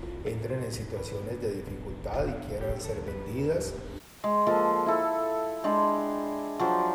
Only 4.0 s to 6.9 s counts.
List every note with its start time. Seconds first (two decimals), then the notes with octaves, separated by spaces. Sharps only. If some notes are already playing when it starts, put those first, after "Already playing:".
4.24 G#3
4.46 F3 G#3 A#3 A4
4.86 E4 A4
5.64 G#3 D4 G5
6.59 F3 F#3 C5 D5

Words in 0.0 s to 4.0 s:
entren en situaciones de dificultad y quieran ser vendidas,